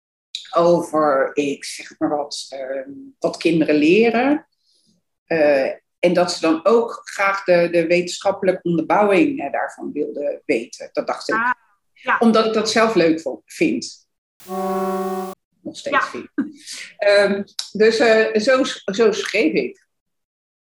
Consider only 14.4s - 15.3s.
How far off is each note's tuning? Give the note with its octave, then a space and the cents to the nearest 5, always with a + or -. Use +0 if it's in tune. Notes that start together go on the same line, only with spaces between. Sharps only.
G3 -25 F#4 +0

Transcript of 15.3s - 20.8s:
Nog steeds ja. Um, dus eh, zo, zo schreef ik.